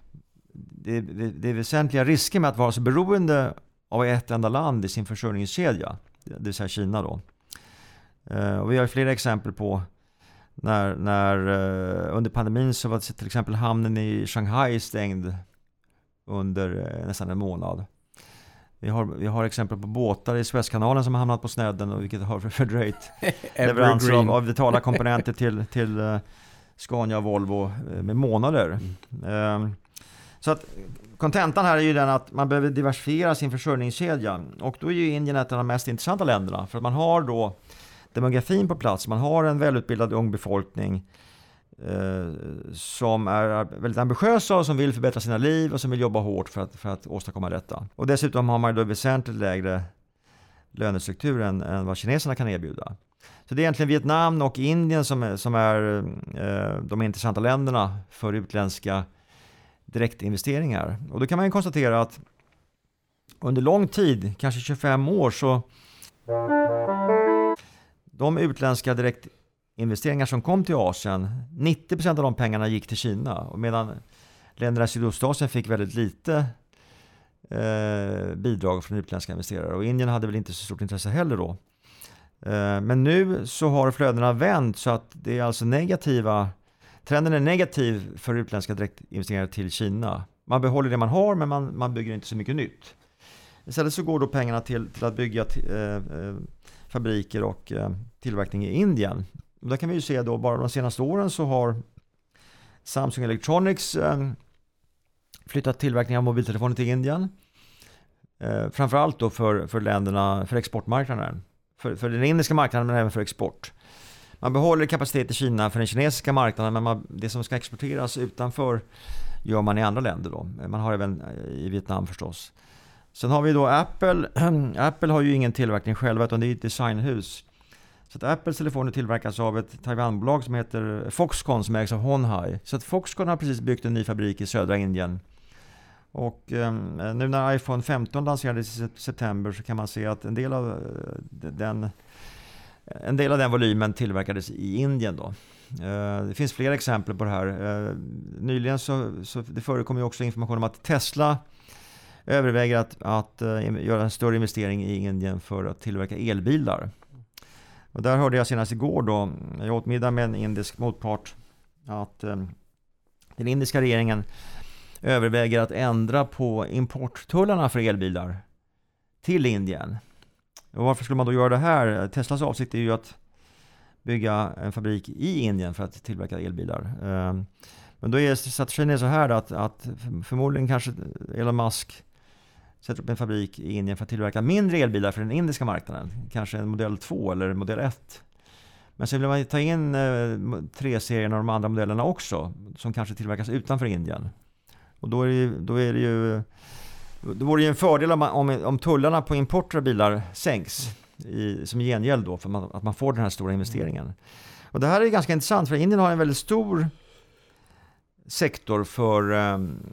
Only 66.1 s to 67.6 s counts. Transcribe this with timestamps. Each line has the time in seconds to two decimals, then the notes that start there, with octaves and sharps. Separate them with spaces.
66.28 A#2
66.48 D4
66.67 A#2
66.87 G3
67.07 A3
67.27 E4